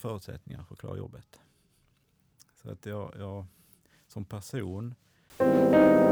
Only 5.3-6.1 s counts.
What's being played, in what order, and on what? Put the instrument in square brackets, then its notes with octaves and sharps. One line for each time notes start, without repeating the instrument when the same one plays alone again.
[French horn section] G#2 D#3 G3 B3 E4 [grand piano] C4
[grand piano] D#4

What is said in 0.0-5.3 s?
förutsättningar för att klara jobbet. Så att jag, jag som person